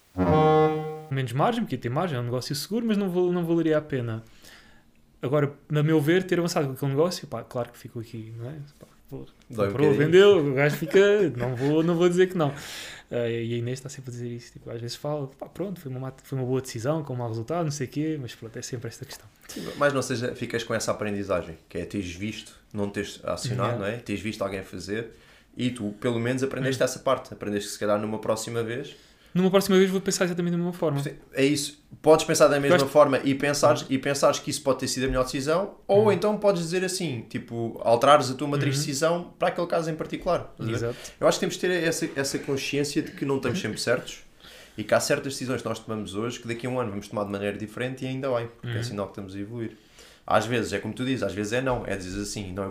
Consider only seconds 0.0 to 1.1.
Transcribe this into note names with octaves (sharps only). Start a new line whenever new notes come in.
F#2
F2
D#3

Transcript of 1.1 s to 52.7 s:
menos margem, porque ia ter margem, é um negócio seguro, mas não, não valeria a pena. Agora, a meu ver, ter avançado com aquele negócio, pá, claro que ficou aqui, não é? Pá, um comprou, bocadinho. vendeu, o gajo fica, não vou, não vou dizer que não. Ah, e a Inês está sempre a dizer isso, tipo, às vezes fala, pá, pronto, foi uma, foi uma boa decisão, com um mau resultado, não sei o quê, mas pronto, é sempre esta questão. Mas não seja, ficas com essa aprendizagem, que é teres visto, não teres acionado, Yeah. não é? Teres visto alguém fazer e tu, pelo menos, aprendeste essa parte. Aprendeste que se calhar numa próxima vez. Numa próxima vez vou pensar exatamente da mesma forma. É isso. Podes pensar da mesma Gosto- forma e pensares, e pensares que isso pode ter sido a melhor decisão, ou então podes dizer assim, tipo, alterares a tua matriz de decisão para aquele caso em particular. Exato. Eu acho que temos de ter essa, essa consciência de que não estamos sempre certos e que há certas decisões que nós tomamos hoje que daqui a um ano vamos tomar de maneira diferente e ainda bem, porque é sinal que estamos a evoluir. Às vezes é como tu dizes, às vezes é não, é dizer assim, não, eu